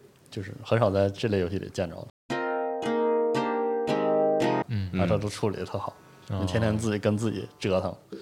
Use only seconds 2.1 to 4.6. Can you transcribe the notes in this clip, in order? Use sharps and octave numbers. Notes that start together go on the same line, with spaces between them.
C4 F4 A#4 D#5
A#3 D#4 G#4
A#3 D4 G4 C5
D#3 G#3 C4 G4
C3 F3 G#3 D#4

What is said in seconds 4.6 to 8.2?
嗯而它都处理的特好，哦你天天自己跟自己折腾，